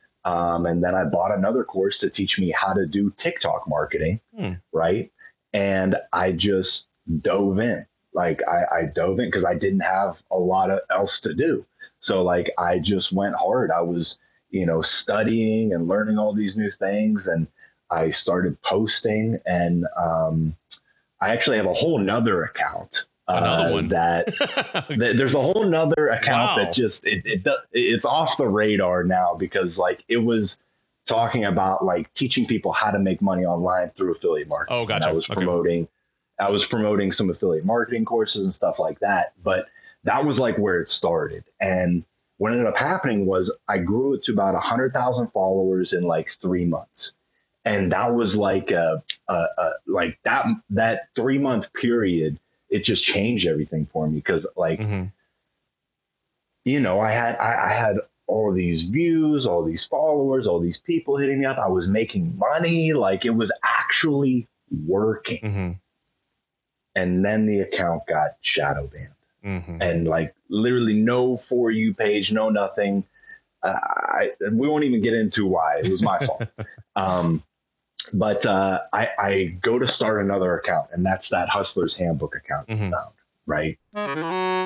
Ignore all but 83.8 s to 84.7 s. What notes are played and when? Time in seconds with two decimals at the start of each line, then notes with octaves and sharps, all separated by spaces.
83.95 G#3
84.06 C#3
84.15 D#3
84.23 E3
84.31 F#3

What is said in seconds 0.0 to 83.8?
Um, and then I bought another course to teach me how to do TikTok marketing, hmm. right? And I just dove in. Like I, I dove in because I didn't have a lot of else to do. So like I just went hard. I was, you know, studying and learning all these new things and I started posting and um, I actually have a whole nother account. Uh, Another one that, that, there's a whole nother account wow. that just it, it it's off the radar now because like it was talking about like teaching people how to make money online through affiliate marketing. Oh, gotcha. And I was promoting, okay. I was promoting some affiliate marketing courses and stuff like that. But that was like where it started. And what ended up happening was I grew it to about 100,000 followers in like three months. And that was like a, a, a like that that three month period. It just changed everything for me because like, mm-hmm. you know, I had I, I had all these views, all these followers, all these people hitting me up. I was making money. Like it was actually working. Mm-hmm. And then the account got shadow banned mm-hmm. and like literally no for you page, no nothing. Uh, I, we won't even get into why it was my fault. Um, but uh, I, I, go to start another account, and that's that Hustler's Handbook account mm-hmm. found, right?